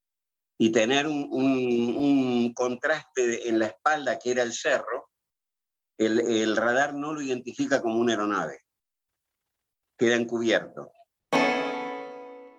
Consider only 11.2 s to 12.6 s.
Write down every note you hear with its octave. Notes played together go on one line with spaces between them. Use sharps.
B3 C#4 E4 G#4 A4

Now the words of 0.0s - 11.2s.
y tener un, contraste en la espalda que era el cerro, el, radar no lo identifica como una aeronave, queda encubierto.